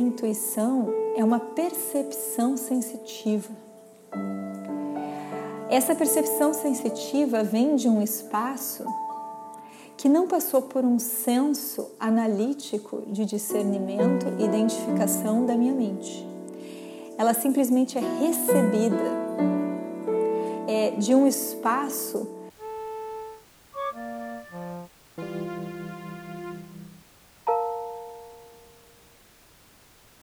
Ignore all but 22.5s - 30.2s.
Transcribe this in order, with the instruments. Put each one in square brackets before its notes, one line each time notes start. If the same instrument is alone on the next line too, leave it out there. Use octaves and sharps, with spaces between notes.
[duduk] A4
[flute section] C#5 C#6 D6
[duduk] A#3 [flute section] D5
[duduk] F3
[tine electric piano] E3 G3 [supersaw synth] F4
[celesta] A#4 F5 A5 A#5